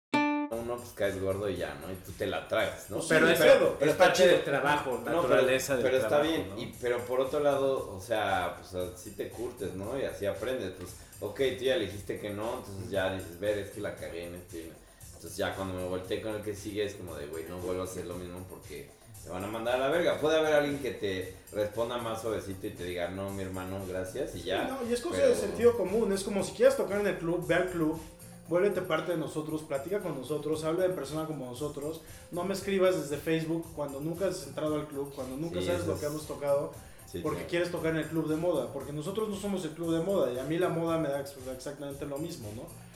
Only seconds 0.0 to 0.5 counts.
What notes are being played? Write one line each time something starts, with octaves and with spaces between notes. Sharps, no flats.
D4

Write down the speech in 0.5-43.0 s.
Uno pues caes gordo y ya, ¿no? Y tú te la tragas, ¿no? Pues pero sí, es, pero- pero es parte chido. del trabajo, No, pero- naturaleza del pero, está trabajo, bien, ¿no? y, pero por otro lado, o sea, pues así te curtes, ¿no? Y así aprendes, pues, ok, tú ya le dijiste que no, entonces ya dices, ver, es que la cagué en este. y no". Entonces ya cuando me volteé con el que sigue es como de, güey, no vuelvo a hacer lo mismo porque te van a mandar a la verga. Puede haber alguien que te responda más suavecito y te diga, no, mi hermano, gracias, y ya. Sí, no, y es cosa Pero- de sentido común. Es como si quieres tocar en el club, ve al club, vuélvete parte de nosotros, platica con nosotros, habla en persona como nosotros. No me escribas desde Facebook cuando nunca has entrado al club, cuando nunca Sí, sabes lo que hemos tocado. Sí, porque claro. quieres tocar en el club de moda, porque nosotros no somos el club de moda y a mí la moda me da ex- exactamente lo mismo, ¿no?